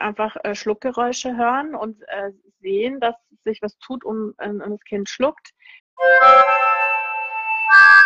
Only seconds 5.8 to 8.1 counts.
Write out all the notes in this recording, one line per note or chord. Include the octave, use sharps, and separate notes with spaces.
C5 F5 C6
C#5 G5 C6 E6
A5
A5
D6 G6 G#6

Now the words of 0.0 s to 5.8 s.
einfach äh, Schluckgeräusche hören und äh, sehen, dass sich was tut und, äh, und das Kind schluckt.